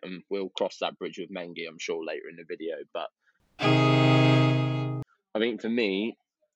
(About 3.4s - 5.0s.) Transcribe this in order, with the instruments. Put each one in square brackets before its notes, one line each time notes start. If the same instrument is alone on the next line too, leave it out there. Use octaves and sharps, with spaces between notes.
[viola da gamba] C3 D#3 G#4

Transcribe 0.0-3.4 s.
And we'll cross that bridge with Mengi, I'm sure, later in the video. But